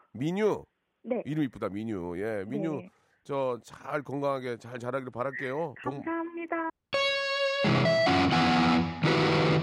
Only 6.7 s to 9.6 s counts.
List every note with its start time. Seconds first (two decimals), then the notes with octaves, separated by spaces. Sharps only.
6.94 C#5
7.64 C3 E3 G#3
7.85 E5
8.06 F#2 E3 C#4 F4 F#5
8.32 F2 E3 B3 F#5 G#5
9.04 D#3 A3 E4 F#4 G4 B4